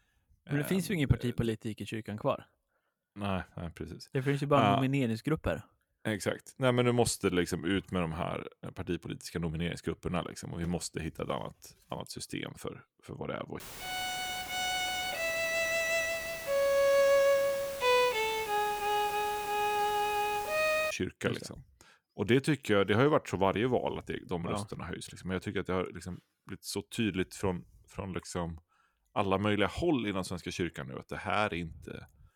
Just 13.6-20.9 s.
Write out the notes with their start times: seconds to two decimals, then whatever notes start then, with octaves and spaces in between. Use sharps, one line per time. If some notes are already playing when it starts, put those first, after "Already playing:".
13.82 F#5
14.49 F#5
15.16 E5
16.48 C#5
17.81 B4
18.14 A4
18.48 G#4
18.81 G#4
19.14 G#4
19.47 G#4
20.47 D#5